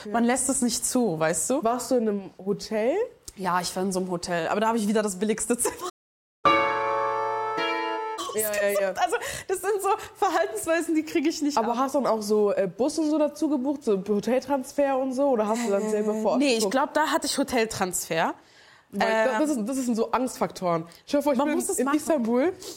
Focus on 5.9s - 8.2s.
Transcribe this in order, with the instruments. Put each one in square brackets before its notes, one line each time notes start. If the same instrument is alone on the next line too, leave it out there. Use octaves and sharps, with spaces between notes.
[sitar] A#2 C#5 [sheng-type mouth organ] A4 [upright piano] D6
[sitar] E4 A#4